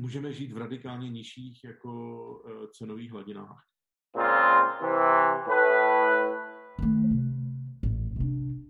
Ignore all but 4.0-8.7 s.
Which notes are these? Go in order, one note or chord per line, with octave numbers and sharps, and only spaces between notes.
A#2 C#3 G#3 C4 F4
C3 E3
A2 B4
D#3 A3
C3
A1
C3 D4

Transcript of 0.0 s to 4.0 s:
můžeme žít v radikálně nižších jako uh, cenových hladinách.